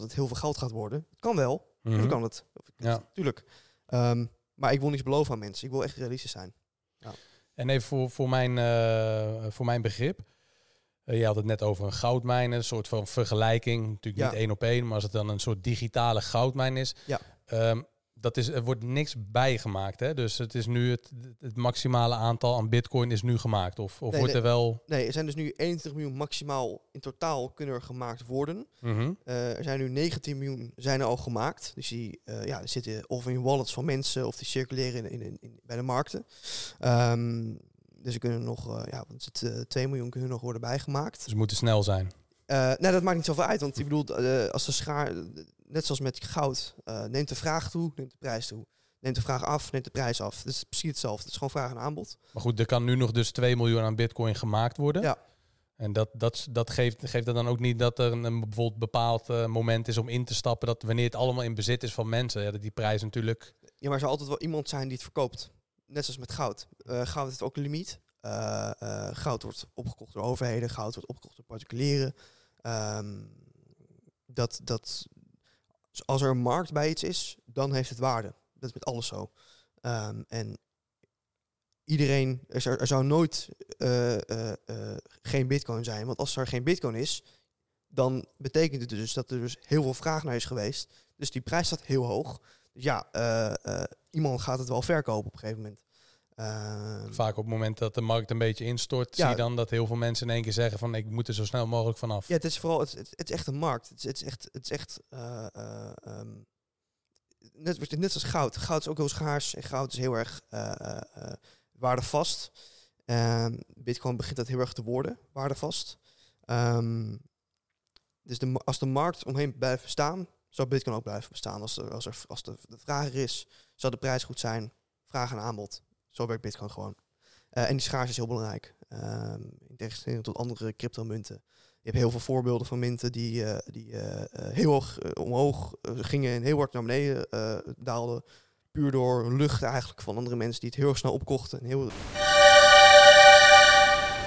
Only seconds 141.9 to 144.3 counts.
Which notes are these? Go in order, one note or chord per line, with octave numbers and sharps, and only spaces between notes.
D5 G5 F#6 A#6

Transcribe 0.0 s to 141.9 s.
het heel veel geld gaat worden. Het kan wel. Dat kan het. Ja. Tuurlijk. Ehm, maar ik wil niks beloven aan mensen. Ik wil echt realistisch zijn. En even voor, voor, mijn, eh, voor mijn begrip. Eh, je had het net over een goudmijn, een soort van vergelijking. Natuurlijk Ja. niet één op één, maar als het dan een soort digitale goudmijn is. Ja. Ehm, dat is, er wordt niks bijgemaakt. Hè? Dus het is nu het, het maximale aantal aan bitcoin is nu gemaakt. Of, of Nee, wordt er wel... Nee, er zijn dus nu 21 miljoen maximaal in totaal kunnen er gemaakt worden. Eh, er zijn nu 19 miljoen zijn er al gemaakt. Dus die, eh, ja, die zitten of in wallets van mensen of die circuleren in, in, in- bij de markten. Ehm, dus er kunnen nog, eh, ja, is het, eh, 2 miljoen kunnen nog worden bijgemaakt. Dus moeten snel zijn. Eh nee, dat maakt niet zoveel uit. Want ik bedoel, als de schaar, net zoals met goud, eh, neemt de vraag toe, neemt de prijs toe. Neemt de vraag af, neemt de prijs af. Het is precies hetzelfde. Het is gewoon vraag en aanbod. Maar goed, er kan nu nog dus 2 miljoen aan bitcoin gemaakt worden. Ja. En dat, dat, dat geeft, geeft dat dan ook niet dat er een, bijvoorbeeld bepaald eh, moment is om in te stappen. Dat wanneer het allemaal in bezit is van mensen, ja, dat die prijs natuurlijk... Ja, maar er zal altijd wel iemand zijn die het verkoopt. Net zoals met goud. Eh, goud heeft ook een limiet. Goud wordt opgekocht door overheden. Goud wordt opgekocht door particulieren. Ehm, dat, dat, als er een markt bij iets is, dan heeft het waarde. Dat is met alles zo. Ehm, en iedereen, er zou, nooit eh, eh, eh, geen bitcoin zijn. Want als er geen bitcoin is, dan betekent het dus dat er dus heel veel vraag naar is geweest. Dus die prijs staat heel hoog. Dus ja, iemand gaat het wel verkopen op een gegeven moment. Ehm, Vaak op het moment dat de markt een beetje instort, Ja. zie je dan dat heel veel mensen in één keer zeggen van ik moet er zo snel mogelijk vanaf. Ja, het is vooral, het, het, het is echt een markt. Het is, het is echt, het is echt eh, eh, ehm, net, net als goud. Goud is ook heel schaars en goud is heel erg eh, waardevast. Ehm, Bitcoin begint dat heel erg te worden, waardevast. Ehm, dus de, als de markt omheen blijft bestaan, zal Bitcoin ook blijven bestaan. Als, er, als, er, als de, de vraag er is, zal de prijs goed zijn. Vraag en aanbod. Zo werkt Bitcoin gewoon. Eh, en die schaars is heel belangrijk. Ehm, in tegenstelling tot andere cryptomunten. Je hebt heel veel voorbeelden van munten die, eh, die eh, heel eh, omhoog gingen en heel hard naar beneden daalden. Puur door lucht eigenlijk van andere mensen die het heel erg snel opkochten en heel,